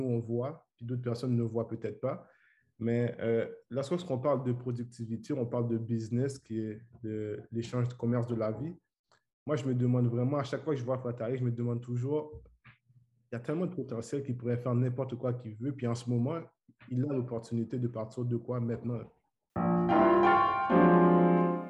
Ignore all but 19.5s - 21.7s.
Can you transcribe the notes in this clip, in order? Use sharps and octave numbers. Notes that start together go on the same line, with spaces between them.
A#1
G2 E4 F4 F5 G5
G5 C6 C#6 F6 A6
F3 F#3 G#3 C4 D4 F4